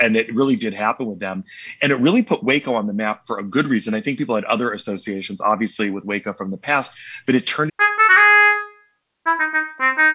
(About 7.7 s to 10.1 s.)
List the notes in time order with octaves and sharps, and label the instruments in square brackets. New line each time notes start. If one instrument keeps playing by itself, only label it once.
[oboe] G#4
A4
F#4
G#4
E4
D#4
D#4
C4
D#4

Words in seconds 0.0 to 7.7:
And it really did happen with them. And it really put Waco on the map for a good reason. I think people had other associations, obviously, with Waco from the past, but it turned